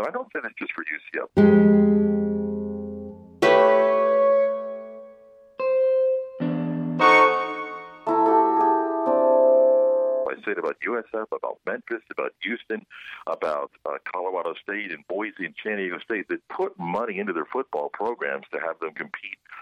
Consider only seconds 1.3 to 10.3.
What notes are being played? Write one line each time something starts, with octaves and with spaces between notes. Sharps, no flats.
F2 G#3 G4
A3 G4 B4 C#5
C5
E2 D4
D#4 A4 C5 F#5 C#6
A3 E4 A#5
F#4 G4 A4
G4 G#4
C4 D4